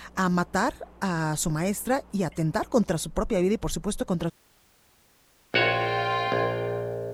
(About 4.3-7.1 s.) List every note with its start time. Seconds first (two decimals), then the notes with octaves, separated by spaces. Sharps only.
5.54 A#1 F4 F#4 C#5 G5
6.32 A#1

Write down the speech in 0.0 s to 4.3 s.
a matar a su maestra y atentar contra su propia vida y, por supuesto, contra